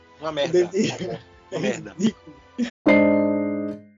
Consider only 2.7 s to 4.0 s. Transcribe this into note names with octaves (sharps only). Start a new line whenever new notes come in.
G#2 D4 C5 D#5 C7